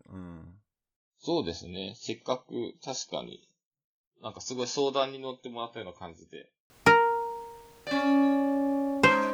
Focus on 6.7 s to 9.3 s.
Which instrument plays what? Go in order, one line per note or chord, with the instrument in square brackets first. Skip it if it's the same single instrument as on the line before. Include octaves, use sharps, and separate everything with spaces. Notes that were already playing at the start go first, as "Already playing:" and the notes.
[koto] A#4
[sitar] C#4 D5
[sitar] G#3 D#4 [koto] C5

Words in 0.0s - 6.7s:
うん。そうですね。せっかく、確かに。なんかすごい相談に乗ってもらったような感じで。